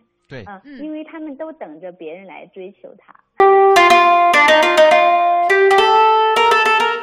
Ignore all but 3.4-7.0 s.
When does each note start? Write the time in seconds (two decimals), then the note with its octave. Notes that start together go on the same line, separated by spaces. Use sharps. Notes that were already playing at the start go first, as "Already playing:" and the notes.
Already playing: G4
3.76 F4
3.90 F4
4.34 D4
4.48 D#4
4.63 F4
4.77 D#4
4.91 F4
5.50 G4
5.71 G4
5.78 A4
6.36 A#4
6.51 A4
6.65 A4
6.80 A#4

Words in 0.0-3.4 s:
对，啊，嗯因为他们都等着别人来追求他。